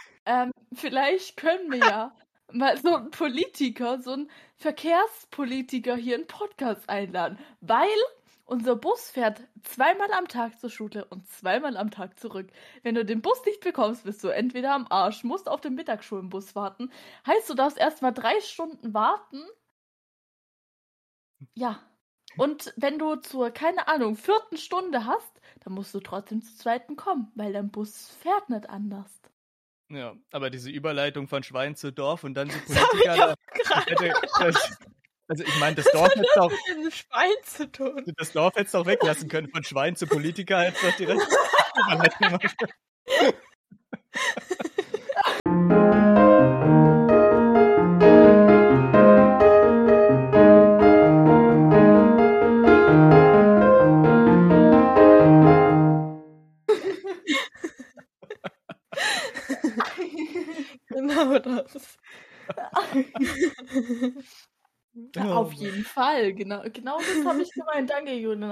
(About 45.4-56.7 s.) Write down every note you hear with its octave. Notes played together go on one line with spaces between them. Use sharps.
F3
G#3 C4 F4 G#4
G#3
D#4 C5 F5
C3
D#3 A#3
A#3
F4 G#4 D#5
A#3
G#4 F5
F3
A#3 D#4 G#4
G#3
F4 G#4 F5
C3
G#3 F4 C5 D#5
C4
G#4 D#5
A#3
G#4 D#5
C3
G#3 D#4 G#4
G#3
D#4 G#4 F5
D#3
A#3 F4 A#4 F5
D#3
G#3 D#4 G#4
A#3
G#4 F5
A#3
F4 G#4 F5
D#3
C4 G#4 F5
G#3
F4 C5
D#3
A#3 F4
F3
A#3 D#4
C4
D#4 G#4 C5 D#5
D#3
C4 G#4 F5
D#3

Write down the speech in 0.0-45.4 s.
ähm, vielleicht können wir ja mal so einen Politiker, so einen Verkehrspolitiker hier in Podcast einladen, weil unser Bus fährt zweimal am Tag zur Schule und zweimal am Tag zurück. Wenn du den Bus nicht bekommst, bist du entweder am Arsch, musst auf den Mittagsschulenbus warten. Heißt, du darfst erst mal drei Stunden warten. Ja. Und wenn du zur, keine Ahnung, vierten Stunde hast, dann musst du trotzdem zur zweiten kommen, weil dein Bus fährt nicht anders. Ja, aber diese Überleitung von Schwein zu Dorf und dann zu Politiker. Das, also ich meine, das Dorf hätte doch. Mit Schwein zu tun. Das Dorf hätte es doch weglassen können. Von Schwein zu Politiker hätte es doch direkt